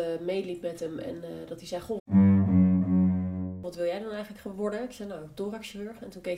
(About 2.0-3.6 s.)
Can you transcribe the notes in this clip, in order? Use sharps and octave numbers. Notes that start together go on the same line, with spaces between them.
G2
F#2
F#2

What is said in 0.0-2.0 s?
uh, meeliep met hem en uh, dat hij zei, goh,